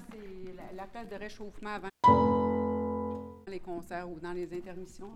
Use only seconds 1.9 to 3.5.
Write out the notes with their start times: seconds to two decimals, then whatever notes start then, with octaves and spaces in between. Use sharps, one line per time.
2.04 F1 B5